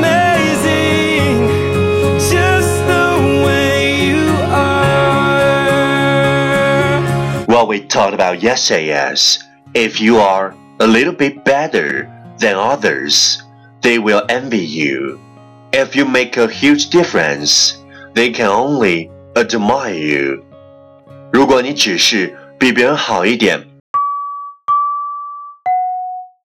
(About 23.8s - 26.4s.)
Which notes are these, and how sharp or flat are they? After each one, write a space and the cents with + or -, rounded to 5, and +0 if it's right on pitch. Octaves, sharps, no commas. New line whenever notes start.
D6 -40
D6 -25
F#5 -10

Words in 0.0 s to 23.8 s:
about yesterday is if you are a little bit better than others, they will envy you. If you make a huge difference, they can only admire you. 如果你只是比别人好一点，